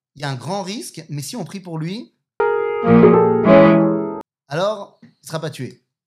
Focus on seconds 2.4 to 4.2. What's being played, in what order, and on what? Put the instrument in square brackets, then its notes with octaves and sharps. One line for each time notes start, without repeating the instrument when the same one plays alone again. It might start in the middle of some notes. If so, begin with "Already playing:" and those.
Already playing: [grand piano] G#4 A#4
[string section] A#2 F3 A#3
[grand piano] G#4
G4 A4
[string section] E3 G#3 C#4